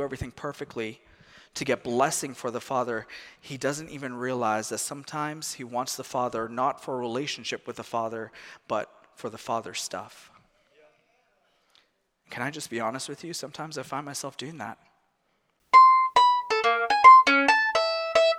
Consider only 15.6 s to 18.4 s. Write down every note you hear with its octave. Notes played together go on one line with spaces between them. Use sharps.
C6
B5
A4
A#3
G#5
C6
C#4
A5
E5
E5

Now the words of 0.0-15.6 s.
everything perfectly to get blessing for the father, he doesn't even realize that sometimes he wants the father not for a relationship with the father, but for the Father stuff. Can I just be honest with you? Sometimes I find myself doing that.